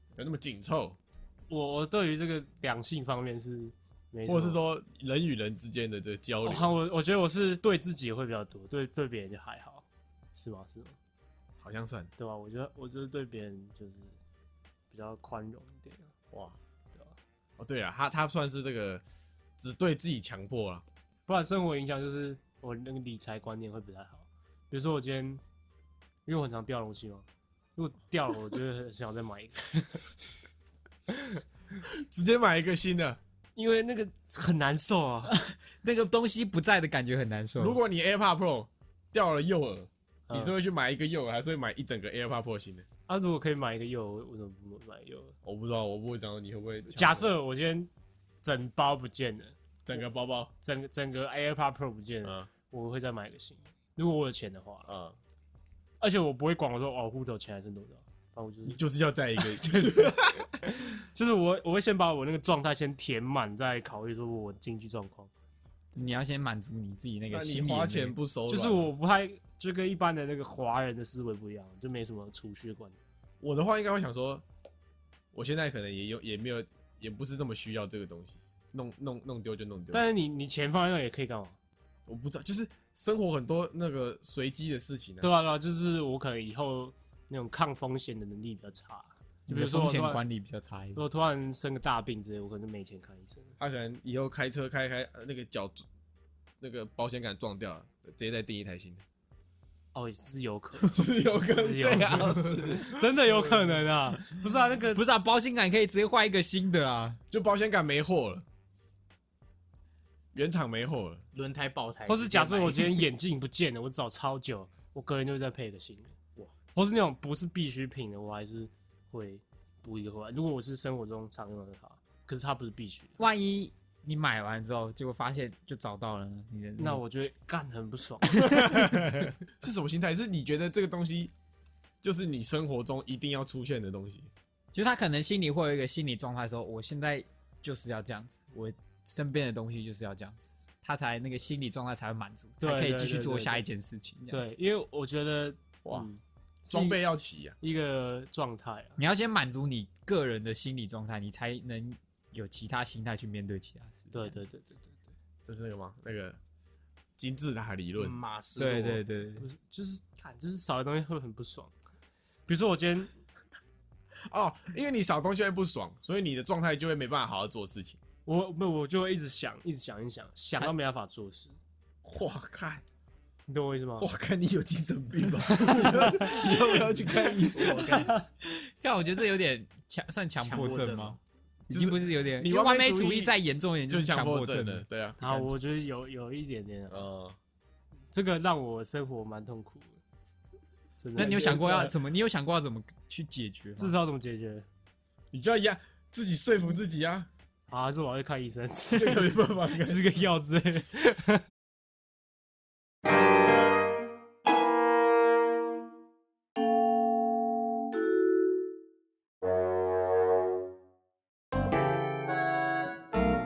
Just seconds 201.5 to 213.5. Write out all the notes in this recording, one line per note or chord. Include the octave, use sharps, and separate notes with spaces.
G2 F#3 A#3 G4 D#5
A#3
A#3 E4 B4 G#5
A#3 C#4 A4 F5 G5
E4 F#4 A4
F#2
G1 C4 C5
C#3 E3 G4 A4 G5
E4 C#5 F#5
B1 A3 A4 A#4 F5